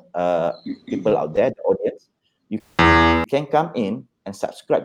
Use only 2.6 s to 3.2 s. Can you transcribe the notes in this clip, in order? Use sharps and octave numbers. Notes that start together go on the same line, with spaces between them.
E2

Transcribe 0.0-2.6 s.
uh, people out there, the audience. You